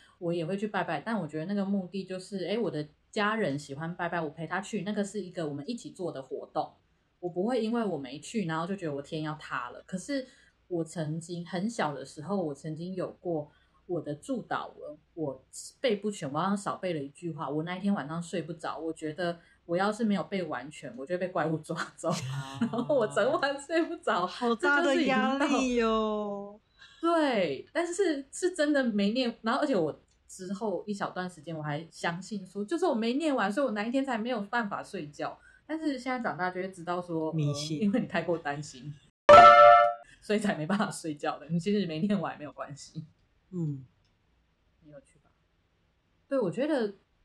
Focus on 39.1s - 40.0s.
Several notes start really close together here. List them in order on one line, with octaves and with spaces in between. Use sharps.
D5 E6 F5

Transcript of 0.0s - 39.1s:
我也会去拜拜，但我觉得那个目的就是，哎，我的家人喜欢拜拜，我陪他去，那个是一个我们一起做的活动。我不会因为我没去，然后就觉得我天要塌了。可是我曾经很小的时候，我曾经有过我的祝祷文，我背不全，我好像少背了一句话。我那一天晚上睡不着，我觉得我要是没有背完全，我就会被怪物抓走，然后我整晚睡不着，好大的压力哟。对，但是是真的没念，然后而且我之后一小段时间我还相信说，就是我没念完，所以我那一天才没有办法睡觉。但是现在长大就会知道说，迷信，因为你太过担心，